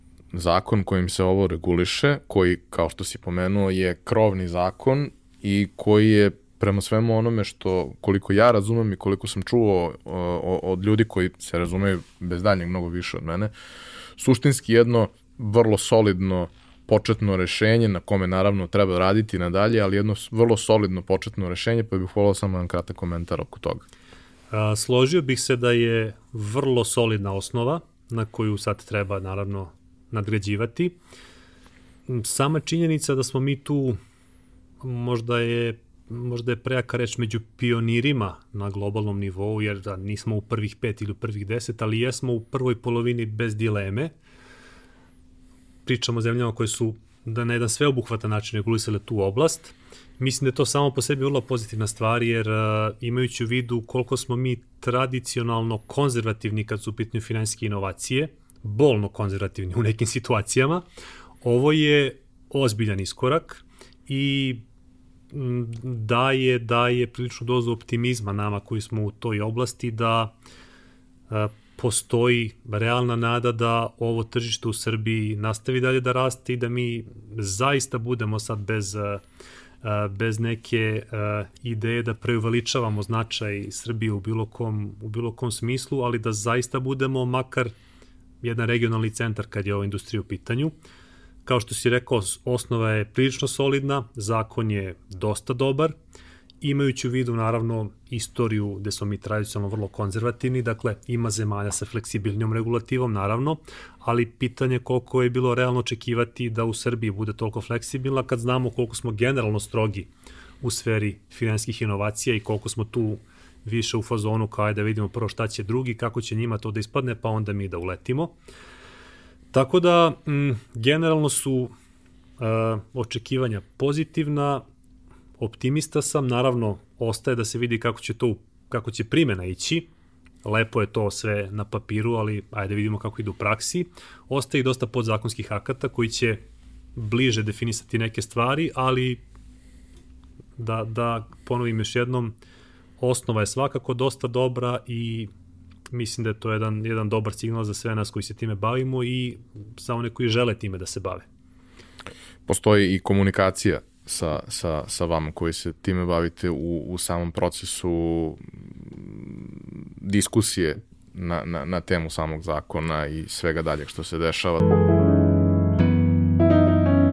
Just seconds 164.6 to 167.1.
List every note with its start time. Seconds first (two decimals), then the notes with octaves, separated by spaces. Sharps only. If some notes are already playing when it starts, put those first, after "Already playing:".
Already playing: F#2 E3 G#3 A4 B4
164.71 G#4
164.88 E4
164.99 C#4
165.07 D#4
165.79 F#2 E3 B3
166.40 E4
166.50 D#4
166.67 D#4
166.86 C#4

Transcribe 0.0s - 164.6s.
zakon kojim se ovo reguliše, koji, kao što si pomenuo, je krovni zakon i koji je prema svemu onome što, koliko ja razumem i koliko sam čuo od ljudi koji se razumeju bez daljnjeg mnogo više od mene, suštinski jedno vrlo solidno početno rešenje na kome naravno treba raditi nadalje, ali jedno vrlo solidno početno rešenje, pa bih volao samo jedan kratak komentar oko toga. A, složio bih se da je vrlo solidna osnova na koju sad treba naravno nadgrađivati. Sama činjenica da smo mi tu možda je možda je prejaka reč među pionirima na globalnom nivou, jer da nismo u prvih pet ili u prvih deset, ali jesmo u prvoj polovini bez dileme. Pričamo o zemljama koje su da na jedan sveobuhvatan način regulisale tu oblast. Mislim da je to samo po sebi vrlo pozitivna stvar, jer uh, imajući u vidu koliko smo mi tradicionalno konzervativni kad su u pitanju finansijske inovacije, bolno konzervativni u nekim situacijama, ovo je ozbiljan iskorak i daje, daje priličnu dozu optimizma nama koji smo u toj oblasti da a, postoji realna nada da ovo tržište u Srbiji nastavi dalje da raste i da mi zaista budemo sad bez a, bez neke a, ideje da preuveličavamo značaj Srbije u bilo kom, u bilo kom smislu, ali da zaista budemo makar jedan regionalni centar kad je ova industrija u pitanju. Kao što si rekao, osnova je prilično solidna, zakon je dosta dobar, imajući u vidu naravno istoriju gde smo mi tradicionalno vrlo konzervativni, dakle ima zemalja sa fleksibilnijom regulativom naravno, ali pitanje koliko je bilo realno očekivati da u Srbiji bude toliko fleksibilna kad znamo koliko smo generalno strogi u sferi finanskih inovacija i koliko smo tu više u fazonu kao da vidimo prvo šta će drugi, kako će njima to da ispadne, pa onda mi da uletimo. Tako da, m, generalno su uh, očekivanja pozitivna, optimista sam, naravno ostaje da se vidi kako će to kako će primena ići. Lepo je to sve na papiru, ali ajde vidimo kako ide u praksi. Ostaje i dosta podzakonskih akata koji će bliže definisati neke stvari, ali da, da ponovim još jednom, osnova je svakako dosta dobra i mislim da je to jedan, jedan dobar signal za sve nas koji se time bavimo i za one koji žele time da se bave. Postoji i komunikacija sa, sa, sa vama koji se time bavite u, u samom procesu diskusije na, na, na temu samog zakona i svega dalje što se dešava.